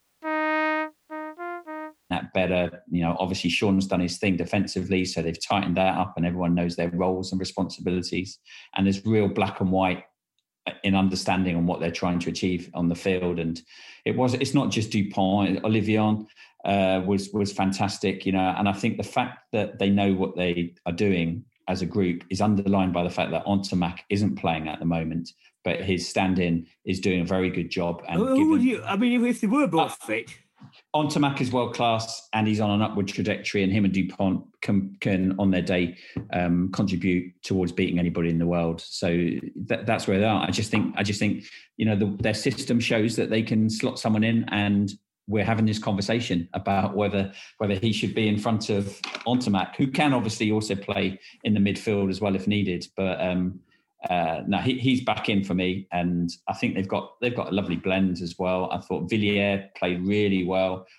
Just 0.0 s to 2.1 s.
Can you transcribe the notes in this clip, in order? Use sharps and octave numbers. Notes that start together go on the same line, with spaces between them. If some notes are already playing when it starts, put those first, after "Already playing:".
D#4
D#4
F4
D#4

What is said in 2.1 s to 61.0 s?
that better. You know, obviously Shaun's done his thing defensively, so they've tightened that up, and everyone knows their roles and responsibilities. And there's real black and white in understanding on what they're trying to achieve on the field. And it was it's not just Dupont, Ollivon uh, was was fantastic. You know, and I think the fact that they know what they are doing as a group is underlined by the fact that Ntamack isn't playing at the moment, but his stand-in is doing a very good job. And who, given, you, I mean, if they were both uh, fit. Ntamack is world class and he's on an upward trajectory, and him and Dupont can, can on their day, um, contribute towards beating anybody in the world. So that, that's where they are. I just think, I just think, you know, the, their system shows that they can slot someone in and we're having this conversation about whether whether he should be in front of Ntamack, who can obviously also play in the midfield as well if needed. But um, uh, no, he, he's back in for me, and I think they've got they've got a lovely blend as well. I thought Villière played really well